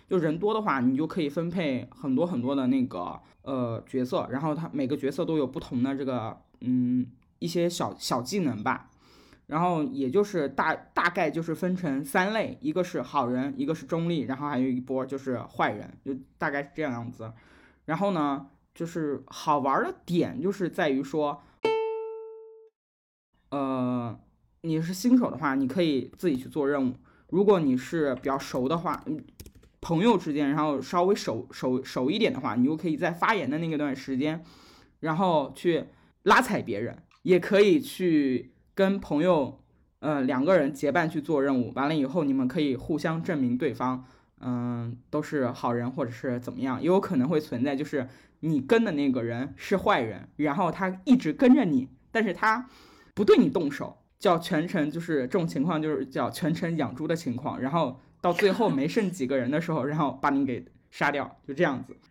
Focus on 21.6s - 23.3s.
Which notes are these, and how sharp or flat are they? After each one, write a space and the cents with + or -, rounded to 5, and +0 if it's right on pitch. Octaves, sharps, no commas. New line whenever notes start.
A4 +15